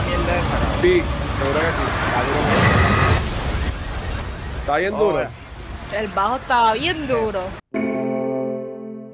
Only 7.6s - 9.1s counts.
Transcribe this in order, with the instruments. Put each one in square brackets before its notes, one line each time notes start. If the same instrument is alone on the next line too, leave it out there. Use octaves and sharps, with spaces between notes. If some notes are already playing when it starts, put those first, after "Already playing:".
[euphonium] C3 [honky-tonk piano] A3 C#7